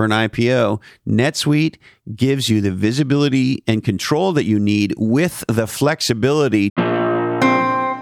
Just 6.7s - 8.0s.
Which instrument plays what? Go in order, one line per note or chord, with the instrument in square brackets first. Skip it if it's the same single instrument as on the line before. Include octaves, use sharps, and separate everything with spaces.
[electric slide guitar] A#2 F3
[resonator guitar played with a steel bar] C4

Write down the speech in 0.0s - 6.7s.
an IPO, NetSuite gives you the visibility and control that you need with the flexibility